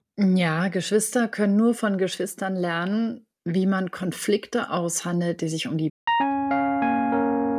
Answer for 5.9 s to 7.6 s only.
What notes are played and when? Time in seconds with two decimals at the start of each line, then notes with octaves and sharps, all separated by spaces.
6.07 A#5
6.20 C#4 G#5
6.51 C#4 F5
6.82 A#3 G#5
7.12 C#4 A#4